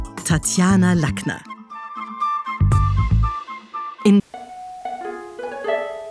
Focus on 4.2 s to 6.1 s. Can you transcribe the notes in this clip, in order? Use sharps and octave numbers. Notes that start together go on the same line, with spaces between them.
F#5
F#5
F4 G#4
B4 G#5
C#5
G#4 A4 D5 E5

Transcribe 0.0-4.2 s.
Tatjana Lackner. In